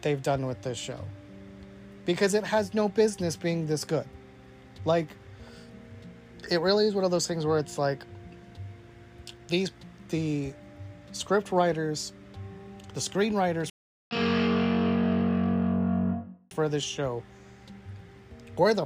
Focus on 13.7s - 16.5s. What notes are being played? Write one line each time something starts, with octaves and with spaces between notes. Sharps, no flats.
F#2 A#3